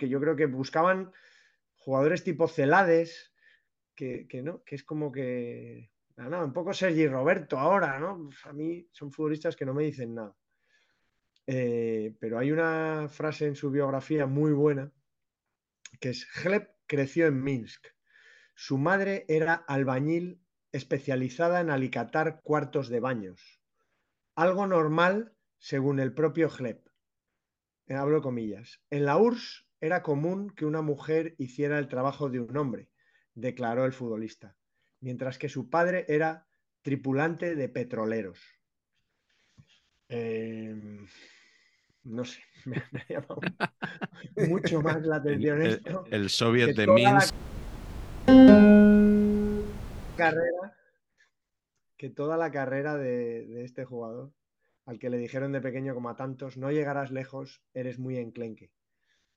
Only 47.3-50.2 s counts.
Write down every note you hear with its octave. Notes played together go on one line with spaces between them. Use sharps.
C4
G#3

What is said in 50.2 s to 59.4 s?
carrera que toda la carrera de, de este jugador al que le dijeron de pequeño como a tantos no llegarás lejos eres muy enclenque